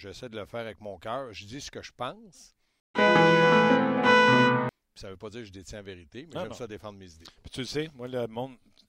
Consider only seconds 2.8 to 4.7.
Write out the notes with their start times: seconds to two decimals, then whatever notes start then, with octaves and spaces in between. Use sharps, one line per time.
2.97 G#3 B4
3.06 F3
3.15 E3
3.24 F3
3.42 B3
3.52 A3
3.70 C4
3.79 B3
3.97 B3
4.05 A3 B4
4.28 C3
4.32 B2